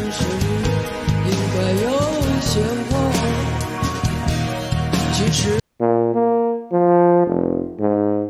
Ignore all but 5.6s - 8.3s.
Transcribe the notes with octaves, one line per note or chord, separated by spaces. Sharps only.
A#2
A#3
F3
F1
G#2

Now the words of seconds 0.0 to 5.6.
是应该有鲜花。即使